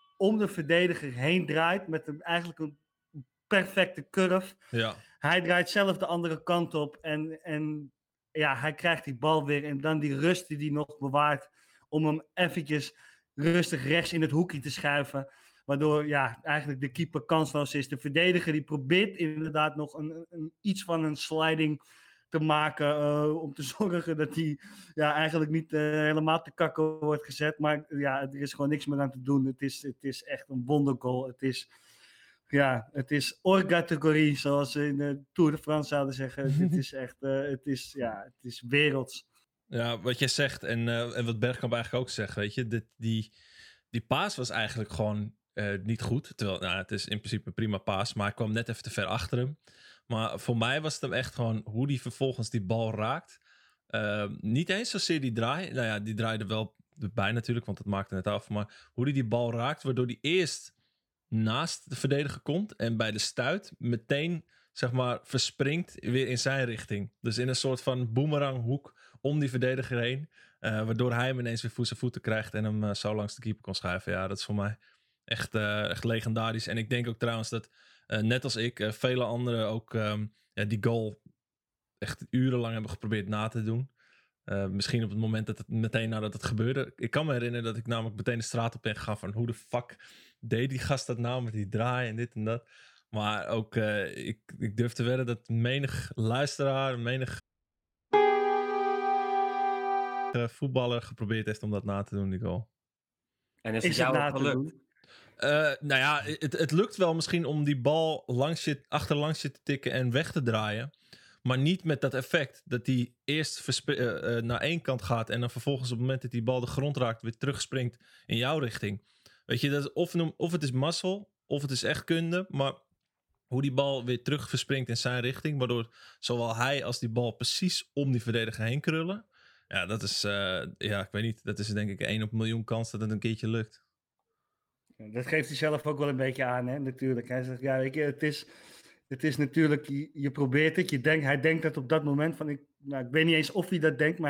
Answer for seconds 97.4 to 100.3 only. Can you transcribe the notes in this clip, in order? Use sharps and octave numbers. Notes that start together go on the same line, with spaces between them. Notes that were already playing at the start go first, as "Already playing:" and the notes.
B3 G4 G#4 G5